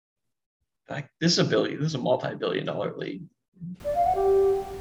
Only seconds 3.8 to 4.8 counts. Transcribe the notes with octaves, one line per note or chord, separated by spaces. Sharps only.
D5
F5
F#5
G4